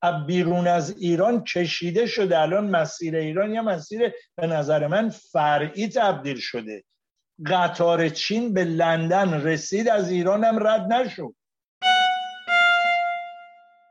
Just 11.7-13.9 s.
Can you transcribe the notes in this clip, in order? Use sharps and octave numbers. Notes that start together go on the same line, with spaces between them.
F#5
F5